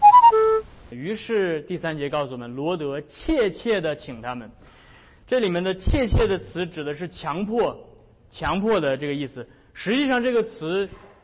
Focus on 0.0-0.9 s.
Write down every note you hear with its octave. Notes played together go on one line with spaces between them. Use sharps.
G#5
B5
A#5
A4